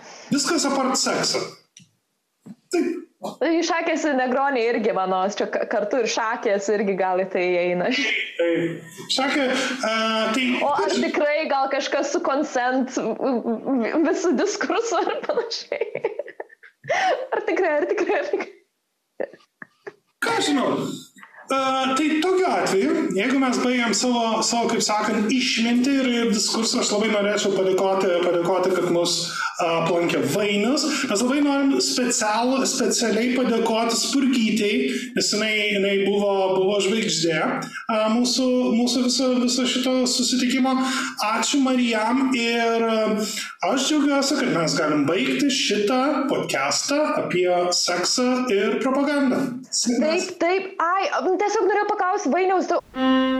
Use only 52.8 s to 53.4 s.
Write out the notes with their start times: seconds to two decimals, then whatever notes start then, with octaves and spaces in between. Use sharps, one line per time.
52.95 C4